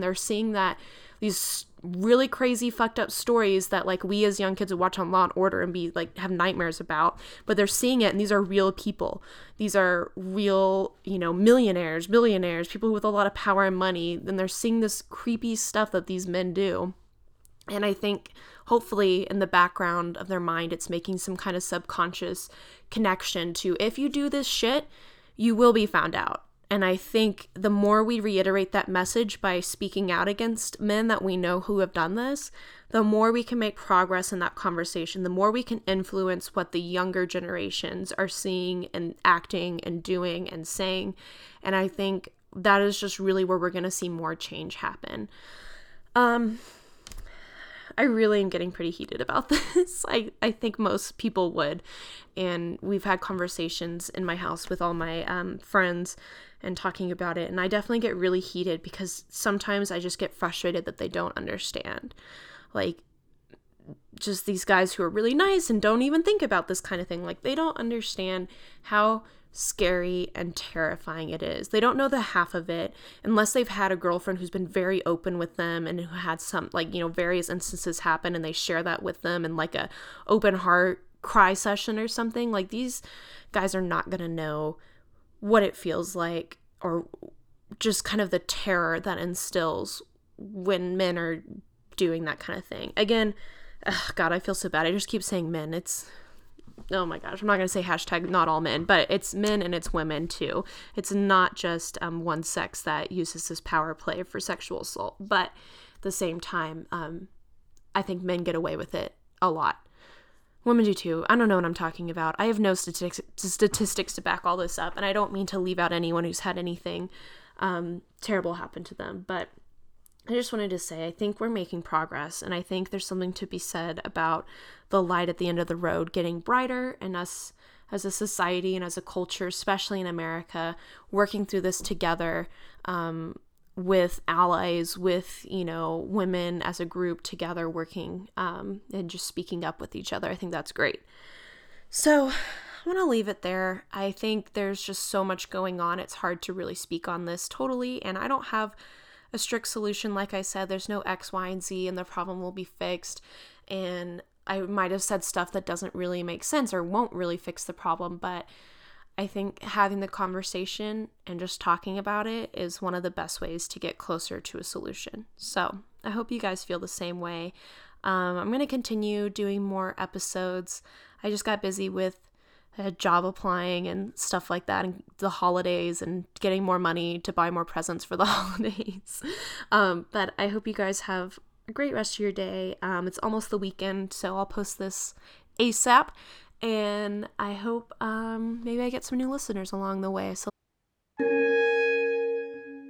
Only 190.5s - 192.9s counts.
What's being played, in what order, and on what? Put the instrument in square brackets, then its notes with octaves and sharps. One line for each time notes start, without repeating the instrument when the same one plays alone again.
[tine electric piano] C#4 [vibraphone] A#4 [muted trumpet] G#5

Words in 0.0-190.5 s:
they're seeing that these really crazy fucked up stories that like we as young kids would watch on Law and Order and be like have nightmares about, but they're seeing it and these are real people. These are real, you know, millionaires, billionaires, people with a lot of power and money, and they're seeing this creepy stuff that these men do. And I think hopefully in the background of their mind it's making some kind of subconscious connection to if you do this shit, you will be found out and I think the more we reiterate that message by speaking out against men that we know who have done this, the more we can make progress in that conversation, the more we can influence what the younger generations are seeing and acting and doing and saying. And I think that is just really where we're going to see more change happen. Um, I really am getting pretty heated about this. I, I think most people would. And we've had conversations in my house with all my um, friends and talking about it. And I definitely get really heated because sometimes I just get frustrated that they don't understand. Like, just these guys who are really nice and don't even think about this kind of thing. Like, they don't understand how scary and terrifying it is. They don't know the half of it unless they've had a girlfriend who's been very open with them and who had some like, you know, various instances happen and they share that with them and like a open heart cry session or something. Like these guys are not going to know what it feels like or just kind of the terror that instills when men are doing that kind of thing. Again, ugh, God, I feel so bad. I just keep saying men. It's oh my gosh, I'm not going to say hashtag not all men, but it's men and it's women too. It's not just um, one sex that uses this power play for sexual assault, but at the same time, um, I think men get away with it a lot. Women do too. I don't know what I'm talking about. I have no statistics statistics to back all this up, and I don't mean to leave out anyone who's had anything um, terrible happen to them. But I just wanted to say I think we're making progress, and I think there's something to be said about the light at the end of the road getting brighter, and us as a society and as a culture, especially in America, working through this together. Um, with allies, with you know women as a group together working um, and just speaking up with each other. I think that's great. So I want to leave it there. I think there's just so much going on. It's hard to really speak on this totally, and I don't have a strict solution. Like I said, there's no X, Y, and Z, and the problem will be fixed. And I might have said stuff that doesn't really make sense or won't really fix the problem, but I think having the conversation and just talking about it is one of the best ways to get closer to a solution. So I hope you guys feel the same way. Um, I'm going to continue doing more episodes. I just got busy with job applying and stuff like that, and the holidays, and getting more money to buy more presents for the holidays. um, but I hope you guys have a great rest of your day. Um, it's almost the weekend, so I'll post this ASAP and I hope um, maybe I get some new listeners along the way. So